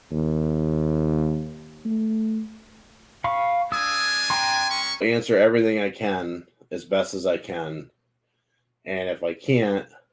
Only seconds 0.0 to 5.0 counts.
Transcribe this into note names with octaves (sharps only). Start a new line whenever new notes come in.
D#2
A3
F5 B5 C#6
G#3 D4 G#5 D#6 E6
G5 A#5 C6
G#3 C#4 C#6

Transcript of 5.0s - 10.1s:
answer everything I can as best as I can, and if I can't,